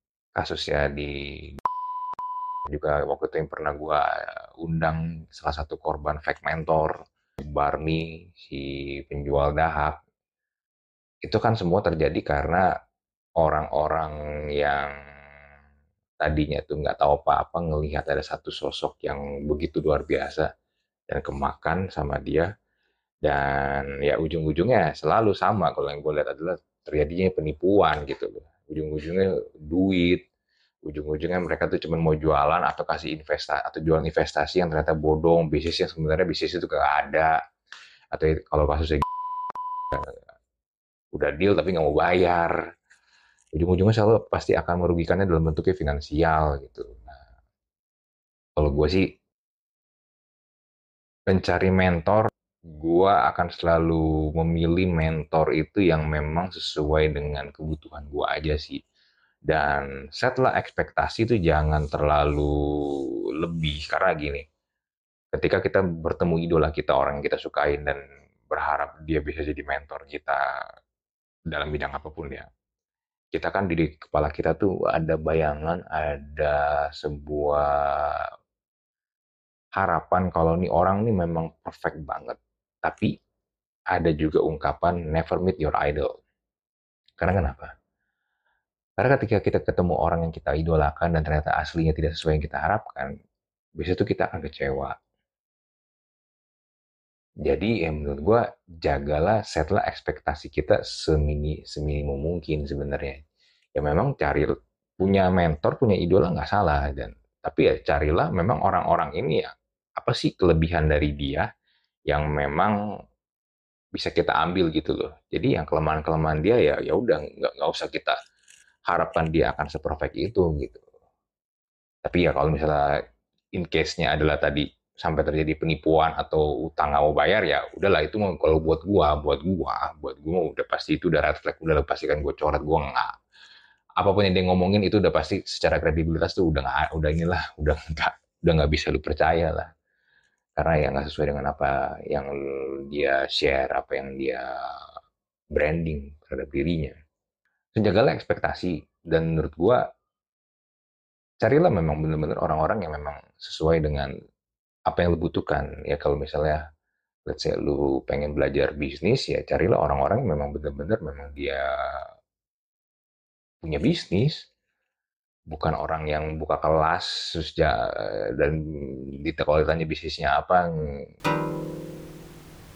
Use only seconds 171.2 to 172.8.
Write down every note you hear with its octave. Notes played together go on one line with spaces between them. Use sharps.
D#3 F3 G3 C4 B4 A#5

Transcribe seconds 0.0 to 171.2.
kasusnya di juga waktu itu yang pernah gua undang salah satu korban fake mentor, Barney, si penjual dahak. Itu kan semua terjadi karena orang-orang yang tadinya tuh nggak tahu apa-apa ngelihat ada satu sosok yang begitu luar biasa dan kemakan sama dia dan ya ujung-ujungnya selalu sama kalau yang gue lihat adalah terjadinya penipuan gitu loh. Ujung-ujungnya duit ujung-ujungnya mereka tuh cuma mau jualan atau kasih investasi atau jual investasi yang ternyata bodong bisnis yang sebenarnya bisnis itu gak ada. Atau kalau kasusnya udah deal tapi nggak mau bayar. Ujung-ujungnya selalu pasti akan merugikannya dalam bentuknya finansial gitu. Nah, kalau gue sih mencari mentor gue akan selalu memilih mentor itu yang memang sesuai dengan kebutuhan gue aja sih. Dan setlah ekspektasi itu jangan terlalu lebih karena gini ketika kita bertemu idola kita orang yang kita sukain dan berharap dia bisa jadi mentor kita dalam bidang apa pun ya kita kan di kepala kita tuh ada bayangan ada sebuah harapan kalau nih orang nih memang perfect banget tapi ada juga ungkapan never meet your idol karena kenapa karena ketika kita ketemu orang yang kita idolakan dan ternyata aslinya tidak sesuai yang kita harapkan, biasanya itu kita akan kecewa. Jadi ya menurut gue jagalah setlah ekspektasi kita semini seminimum mungkin sebenarnya. Ya memang cari punya mentor, punya idola nggak salah dan tapi ya carilah memang orang-orang ini ya apa sih kelebihan dari dia yang memang bisa kita ambil gitu loh. Jadi yang kelemahan-kelemahan dia ya ya udah nggak nggak usah kita harapan dia akan seperfect itu gitu. Tapi ya kalau misalnya in case-nya adalah tadi sampai terjadi penipuan atau utang nggak mau bayar ya udahlah itu mau kalau buat gua buat gua buat gua udah pasti itu udah red flag udah pasti kan gua coret gua nggak apa pun yang dia ngomongin itu udah pasti secara kredibilitas tuh udah nggak udah inilah udah nggak udah nggak bisa lu percaya lah karena ya nggak sesuai dengan apa yang dia share apa yang dia branding terhadap dirinya. Jagalah ekspektasi dan menurut gua carilah memang benar-benar orang-orang yang memang sesuai dengan apa yang lu butuhkan. Ya kalau misalnya let's say lu pengen belajar bisnis ya carilah orang-orang memang benar-benar memang dia punya bisnis bukan orang yang buka kelas terus ja, dan kalau ditanya bisnisnya apa